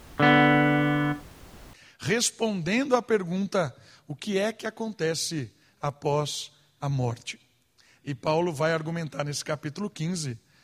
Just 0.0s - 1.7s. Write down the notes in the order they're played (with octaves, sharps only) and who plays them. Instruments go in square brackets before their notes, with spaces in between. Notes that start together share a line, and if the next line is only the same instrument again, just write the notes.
[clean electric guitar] D3 B3